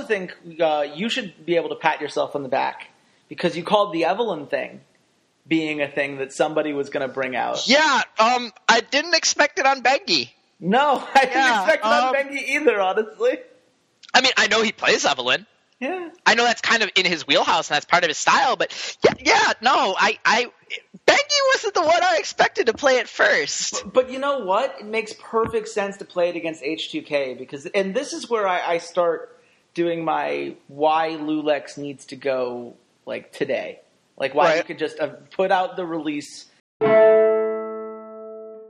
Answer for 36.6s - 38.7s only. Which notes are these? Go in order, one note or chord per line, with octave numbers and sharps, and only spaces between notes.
A3 E4 A4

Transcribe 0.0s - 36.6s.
think uh, you should be able to pat yourself on the back because you called the Evelynn thing being a thing that somebody was going to bring out. Yeah, um, I didn't expect it on Bengi. No, I didn't expect it on um, Bengi either. Honestly, I mean, I know he plays Evelynn. Yeah. I know that's kind of in his wheelhouse and that's part of his style, but yeah, yeah no, I, I, Bengi wasn't the one I expected to play it first. But you know what? It makes perfect sense to play it against H2K because, and this is where I, I start doing my why Loulex needs to go like today, like why you could just uh, put out the release